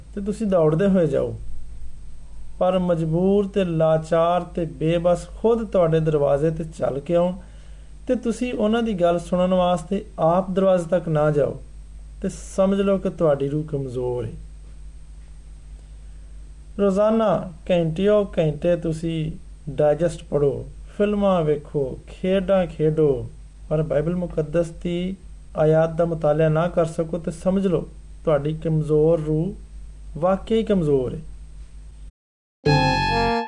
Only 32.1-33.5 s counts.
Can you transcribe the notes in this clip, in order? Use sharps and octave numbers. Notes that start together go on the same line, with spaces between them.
F#1 D3 C4 G#5 A5
A#3